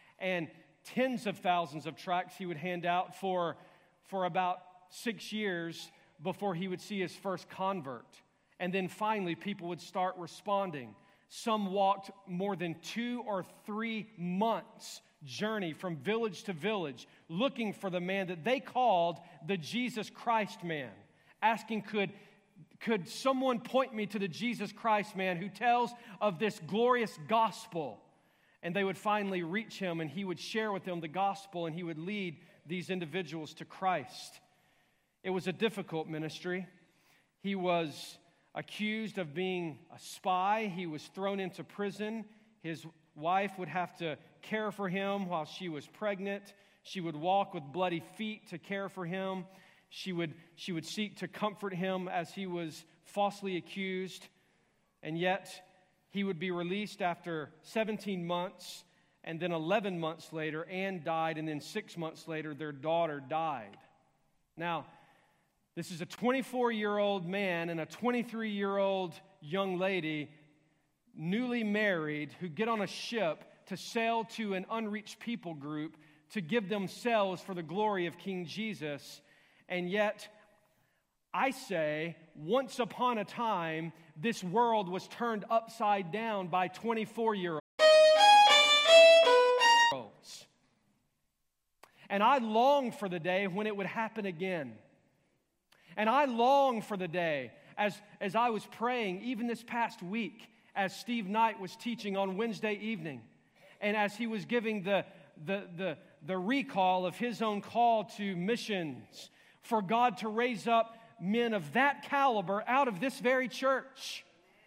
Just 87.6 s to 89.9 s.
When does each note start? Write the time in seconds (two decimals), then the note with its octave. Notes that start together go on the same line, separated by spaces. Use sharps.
87.79 D#5
88.17 G#5
88.49 D5
88.87 E5
89.25 B4
89.59 A#5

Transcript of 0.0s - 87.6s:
and tens of thousands of tracts he would hand out for, for about six years before he would see his first convert. And then finally, people would start responding. Some walked more than two or three months' journey from village to village looking for the man that they called the Jesus Christ man, asking, Could, could someone point me to the Jesus Christ man who tells of this glorious gospel? And they would finally reach him, and he would share with them the gospel, and he would lead these individuals to Christ. It was a difficult ministry. He was accused of being a spy, he was thrown into prison. His wife would have to care for him while she was pregnant. She would walk with bloody feet to care for him. She would, she would seek to comfort him as he was falsely accused. And yet, he would be released after 17 months. And then 11 months later, Anne died. And then six months later, their daughter died. Now, this is a 24 year old man and a 23 year old young lady, newly married, who get on a ship to sail to an unreached people group to give themselves for the glory of King Jesus. And yet, I say, once upon a time, this world was turned upside down by 24 year